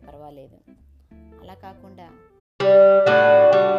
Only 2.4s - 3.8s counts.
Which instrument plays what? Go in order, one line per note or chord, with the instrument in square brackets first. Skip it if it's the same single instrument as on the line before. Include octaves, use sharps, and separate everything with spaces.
[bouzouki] G3
A2 D4 F#4
G3